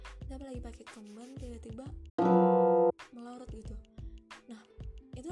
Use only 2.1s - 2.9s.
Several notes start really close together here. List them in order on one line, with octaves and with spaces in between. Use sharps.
F3 F#3 B4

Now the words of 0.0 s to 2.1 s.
Dia lagi pakai kemban tiba-tiba